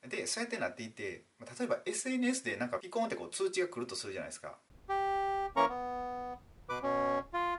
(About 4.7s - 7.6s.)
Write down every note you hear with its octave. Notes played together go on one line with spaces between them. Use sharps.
G4
E3 A#3 C#4 A#4 A#5 C#6
B3
B2 B4 D6
B2 C#4
F4